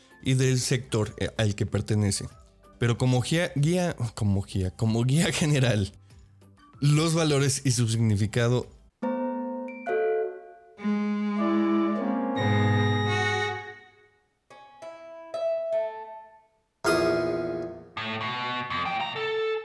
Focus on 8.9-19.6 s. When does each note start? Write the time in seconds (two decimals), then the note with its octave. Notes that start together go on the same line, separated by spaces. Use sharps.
9.02 A3 B3 C5 A#5
9.68 D7
9.86 F#4 A4 C#5 D#5 F5 F#6
10.79 G#3
11.39 E4 D5
11.97 A#3 C4 C#4
12.36 G#2 B2 G#4 A#6
13.08 F#4
14.50 C#4
14.82 E4
15.34 E5
15.72 A3
16.85 A#1 E2 F5 C6 D#6
17.97 A2
18.21 B2
18.70 F2
18.85 A2 G5
19.00 B2 A#5
19.16 A4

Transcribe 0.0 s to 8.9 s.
y del sector al que pertenece. Pero como guía, como guía, como guía general, los valores y su significado